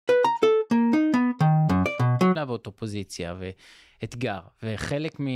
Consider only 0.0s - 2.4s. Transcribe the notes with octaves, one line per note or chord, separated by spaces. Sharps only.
B4
A#5
A4
A#3
D#4
B3
D#3
F#2
D5
B2
F#3